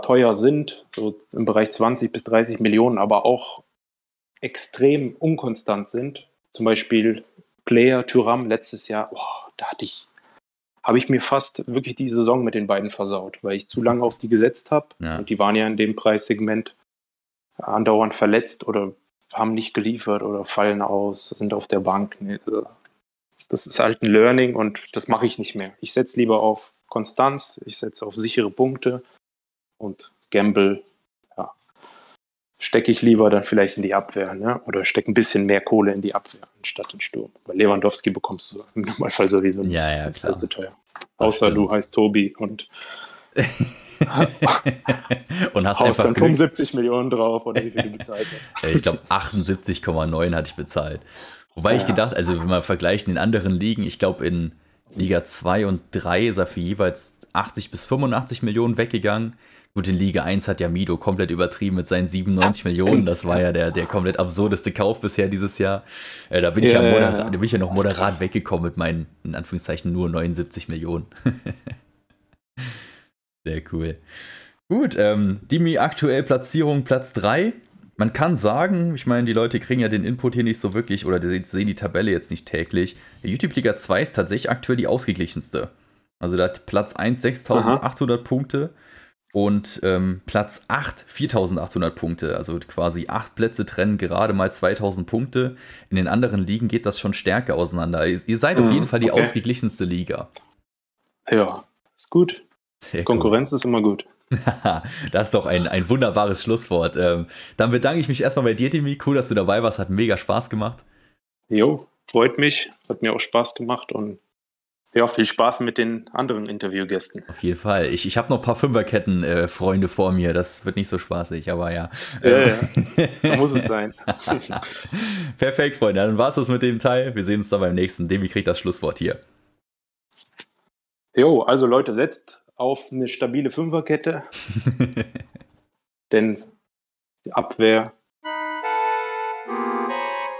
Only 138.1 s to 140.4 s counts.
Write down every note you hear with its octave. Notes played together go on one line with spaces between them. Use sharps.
D#4 B5 F#6
A4 B4 F5 F#5 A5
A#3 B3 F4 G4 G#4
C5 C#5 G#5 A#5 B5 C#6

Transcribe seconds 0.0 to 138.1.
teuer sind, so im Bereich 20 bis 30 Millionen, aber auch extrem unkonstant sind. Zum Beispiel Player Thuram letztes Jahr, boah, da hatte ich, habe ich mir fast wirklich die Saison mit den beiden versaut, weil ich zu lange auf die gesetzt habe. Ja. Und die waren ja in dem Preissegment andauernd verletzt oder haben nicht geliefert oder fallen aus, sind auf der Bank. Nee, also Das ist halt ein Learning und das mache ich nicht mehr. Ich setze lieber auf Konstanz, ich setze auf sichere Punkte und Gamble, stecke ich lieber dann vielleicht in die Abwehr, ne? oder stecke ein bisschen mehr Kohle in die Abwehr anstatt in Sturm. Bei Lewandowski bekommst du im Normalfall sowieso nicht. Ja, ja, ist halt zu teuer. Außer du heißt Tobi und Und hast haust dann Glück. 75 Millionen drauf oder wie viel du bezahlt hast. Ich glaube 78,9 hatte ich bezahlt. Wobei ich Ja. gedacht, also wenn man vergleicht in anderen Ligen, ich glaube in Liga 2 und 3 ist er für jeweils 80 bis 85 Millionen weggegangen. Gut, in Liga 1 hat ja Mido komplett übertrieben mit seinen 97 Millionen. Das war ja der, der komplett absurdeste Kauf bisher dieses Jahr. Äh, da, bin ich ja Ja, moderat, da bin ich ja noch moderat weggekommen mit meinen, in Anführungszeichen, nur 79 Millionen. Sehr cool. Gut, ähm, Dimi aktuell Platzierung Platz 3. Man kann sagen, ich meine, die Leute kriegen ja den Input hier nicht so wirklich oder die sehen die Tabelle jetzt nicht täglich. YouTube Liga 2 ist tatsächlich aktuell die ausgeglichenste. Also da hat Platz 1 6800 Punkte und ähm, Platz 8 4800 Punkte. Also quasi acht Plätze trennen gerade mal 2000 Punkte. In den anderen Ligen geht das schon stärker auseinander. Ihr, ihr seid auf Mhm, jeden Fall die okay. ausgeglichenste Liga. Ja, ist gut. Sehr. Konkurrenz ist immer gut. das ist doch ein, ein wunderbares Schlusswort. Ähm, dann bedanke ich mich erstmal bei dir, Dimi. Cool, dass du dabei warst. Hat mega Spaß gemacht. Jo, freut mich. Hat mir auch Spaß gemacht und ja, viel Spaß mit den anderen Interviewgästen. Auf jeden Fall. Ich, ich habe noch ein paar Fünferketten-Freunde vor mir. Das wird nicht so spaßig, aber ja. Ja, ja. So muss es sein. Perfekt, Freunde. Dann war es das mit dem Teil. Wir sehen uns dann beim nächsten. Demi kriegt das Schlusswort hier. Jo, also Leute, setzt auf eine stabile Fünferkette, denn die Abwehr